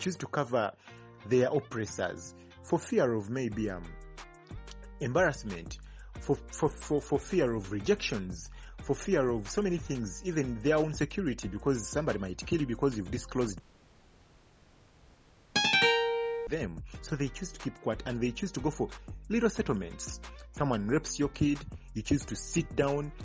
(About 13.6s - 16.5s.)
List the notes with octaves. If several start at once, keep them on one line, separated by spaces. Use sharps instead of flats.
G#5
A5
G5
A#4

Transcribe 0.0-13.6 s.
choose to cover their oppressors for fear of maybe um, embarrassment, for, for, for, for fear of rejections, for fear of so many things, even their own security, because somebody might kill you because you've disclosed